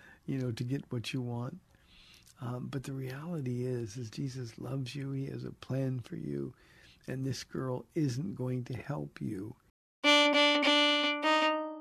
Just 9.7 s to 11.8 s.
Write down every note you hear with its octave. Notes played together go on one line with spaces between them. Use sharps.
D4
D4
D4
D#4